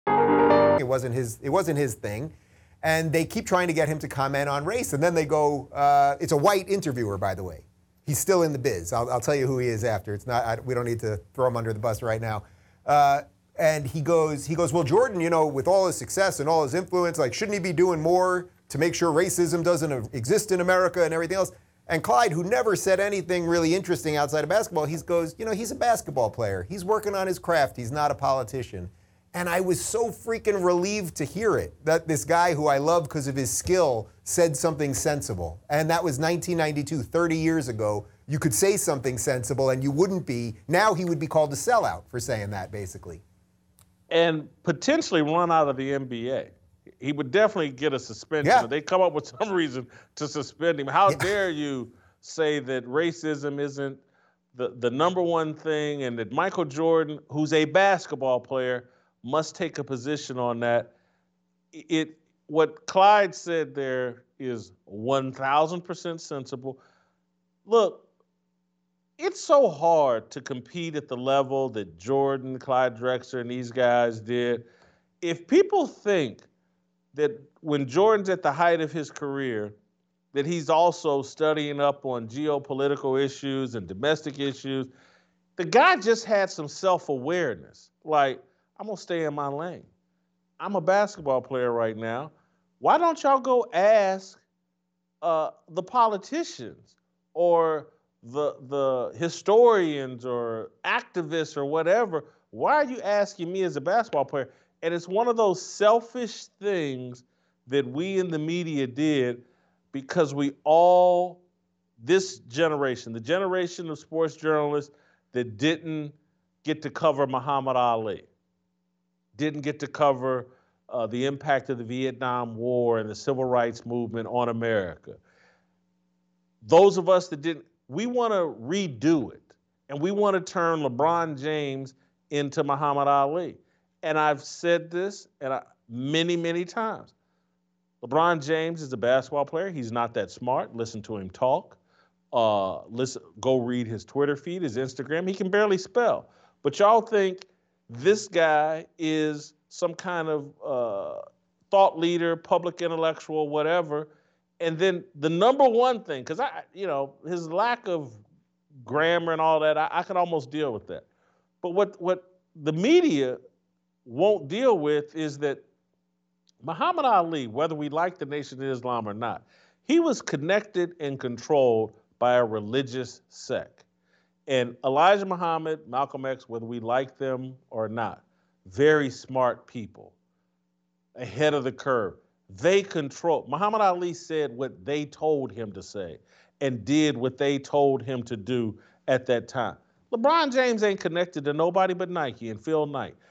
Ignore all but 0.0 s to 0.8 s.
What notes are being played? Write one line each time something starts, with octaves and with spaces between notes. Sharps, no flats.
G1 G#4
A#4
G2 G#4
A#4
G1 D5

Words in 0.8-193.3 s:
It wasn't his, it wasn't his thing. And they keep trying to get him to comment on race. And then they go, uh, it's a white interviewer, by the way. He's still in the biz. I'll, I'll tell you who he is after. It's not, I, we don't need to throw him under the bus right now. Uh, and he goes, he goes, well, Jordan, you know, with all his success and all his influence, like, shouldn't he be doing more to make sure racism doesn't exist in America and everything else. And Clyde, who never said anything really interesting outside of basketball, he goes, you know, he's a basketball player. He's working on his craft. He's not a politician. And I was so freaking relieved to hear it that this guy who I love because of his skill said something sensible. And that was 1992, 30 years ago. You could say something sensible and you wouldn't be. Now he would be called a sellout for saying that, basically. And potentially run out of the NBA he would definitely get a suspension. Yeah. They come up with some reason to suspend him. How yeah. dare you say that racism isn't the, the number one thing and that Michael Jordan, who's a basketball player, must take a position on that. It what Clyde said there is 1000% sensible. Look, it's so hard to compete at the level that Jordan, Clyde Drexler, and these guys did. If people think that when Jordan's at the height of his career, that he's also studying up on geopolitical issues and domestic issues. The guy just had some self awareness. Like, I'm to stay in my lane. I'm a basketball player right now. Why don't y'all go ask uh, the politicians or the, the historians or activists or whatever? Why are you asking me as a basketball player? And it's one of those selfish things that we in the media did because we all, this generation, the generation of sports journalists that didn't get to cover Muhammad Ali, didn't get to cover uh, the impact of the Vietnam War and the civil rights movement on America. Those of us that didn't, we want to redo it. And we want to turn LeBron James into Muhammad Ali and I've said this and I, many, many times. LeBron James is a basketball player. He's not that smart. Listen to him talk. Uh, listen, go read his Twitter feed, his Instagram. He can barely spell. But y'all think this guy is some kind of uh, thought leader, public intellectual, whatever. And then the number one thing, because I, you know, his lack of grammar and all that, I, I could almost deal with that. But what what the media won't deal with is that Muhammad Ali, whether we like the Nation of Islam or not, he was connected and controlled by a religious sect. And Elijah Muhammad, Malcolm X, whether we like them or not, very smart people, ahead of the curve. They control. Muhammad Ali said what they told him to say and did what they told him to do at that time. LeBron James ain't connected to nobody but Nike and Phil Knight.